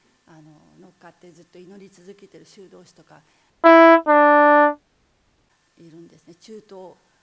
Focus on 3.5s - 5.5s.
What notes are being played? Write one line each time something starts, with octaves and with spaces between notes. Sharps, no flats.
E4
D4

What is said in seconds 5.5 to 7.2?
いるんですね。中東